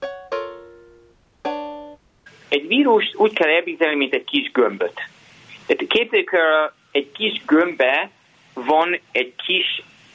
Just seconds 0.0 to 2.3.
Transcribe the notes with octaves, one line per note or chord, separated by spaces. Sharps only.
C#5 F#5
F4 A4 A#4 C#5
D4 B4 C#5 F#5 A5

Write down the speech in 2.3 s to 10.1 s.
Egy vírus úgy kell elbizonyítani, mint egy kis gömböt. Képzeljük, egy kis gömbbe van egy kis